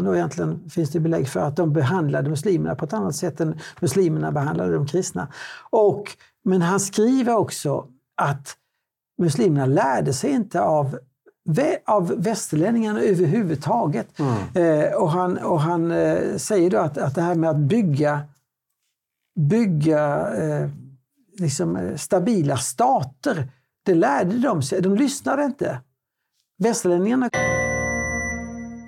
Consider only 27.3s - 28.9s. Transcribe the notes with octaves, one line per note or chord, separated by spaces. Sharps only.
A#1 D#2 A#3 C5 D5 F#5 C6 B6